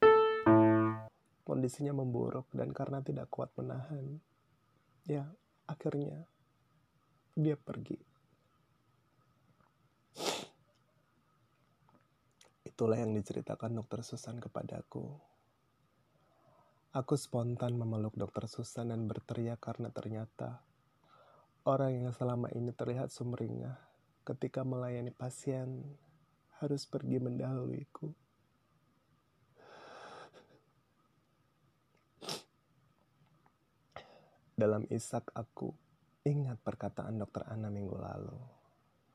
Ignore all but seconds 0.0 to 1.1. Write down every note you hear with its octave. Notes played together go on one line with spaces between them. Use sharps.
A4
A2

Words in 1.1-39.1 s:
Kondisinya memburuk dan karena tidak kuat menahan. Ya, akhirnya dia pergi. Itulah yang diceritakan dokter Susan kepadaku. Aku spontan memeluk dokter Susan dan berteriak karena ternyata orang yang selama ini terlihat sumringah ketika melayani pasien harus pergi mendahuluiku. Dalam isak aku ingat perkataan dokter Ana minggu lalu